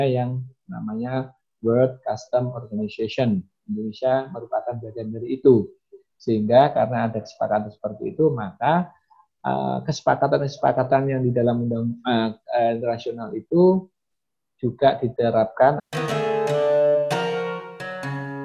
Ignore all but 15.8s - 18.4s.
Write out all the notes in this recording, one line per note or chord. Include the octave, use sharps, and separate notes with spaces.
D#3 E3 B3
D3 A3 G#4 E5
D3 D4
F3 F#4 A#4 A#5
F#3
C#3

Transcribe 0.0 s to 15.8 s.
yang namanya World Custom Organization. Indonesia merupakan bagian dari itu. Sehingga karena ada kesepakatan seperti itu, maka Eh, kesepakatan-kesepakatan yang di dalam undang uh, internasional itu juga diterapkan